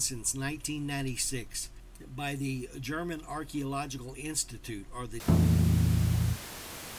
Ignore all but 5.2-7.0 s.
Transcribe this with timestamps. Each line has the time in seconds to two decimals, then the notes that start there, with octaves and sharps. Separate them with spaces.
5.28 A#1 F2 E3 A3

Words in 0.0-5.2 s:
since 1996, by the German Archaeological Institute, or the